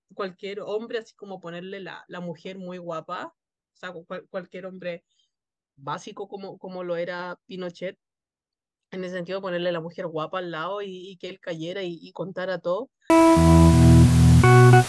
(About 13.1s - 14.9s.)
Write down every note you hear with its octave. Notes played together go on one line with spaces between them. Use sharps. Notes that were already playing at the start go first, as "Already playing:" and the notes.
Already playing: E4
E2
B2
E2
B2 F#4
F#4